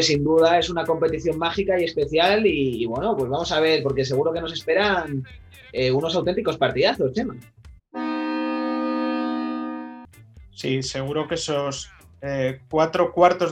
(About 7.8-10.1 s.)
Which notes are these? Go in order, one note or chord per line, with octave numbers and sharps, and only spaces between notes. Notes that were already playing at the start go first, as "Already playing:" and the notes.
C3 B3 D#4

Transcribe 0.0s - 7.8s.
sin duda es una competición mágica y especial y, bueno, pues vamos a ver, porque seguro que nos esperan eh, unos auténticos partidazos, Chema.